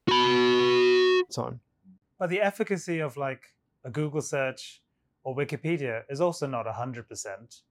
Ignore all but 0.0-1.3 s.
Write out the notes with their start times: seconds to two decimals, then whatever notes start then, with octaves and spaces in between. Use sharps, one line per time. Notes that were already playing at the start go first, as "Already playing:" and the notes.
0.08 F#4 B5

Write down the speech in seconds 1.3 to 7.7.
time But the efficacy of like a Google search or Wikipedia is also not 100%.